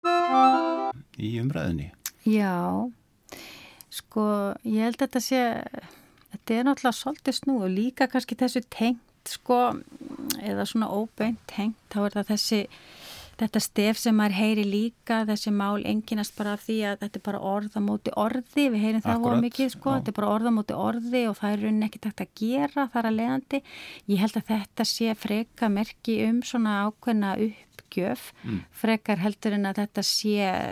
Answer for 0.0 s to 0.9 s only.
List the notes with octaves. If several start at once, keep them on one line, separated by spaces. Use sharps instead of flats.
F4 E6
C6
C4 D6
E6
E4 F6
G4